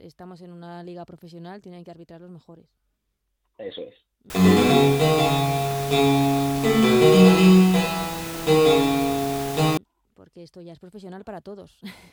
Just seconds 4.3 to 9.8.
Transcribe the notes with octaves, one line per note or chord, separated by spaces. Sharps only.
F#2
G#2
B2
C#3
D#3
C#3
C#3
A2
B2
D#3
F#3
E3
F#3
E3
D#3
C#3
D#3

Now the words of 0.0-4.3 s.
Estamos en una liga profesional, tienen que arbitrar los mejores. Eso es.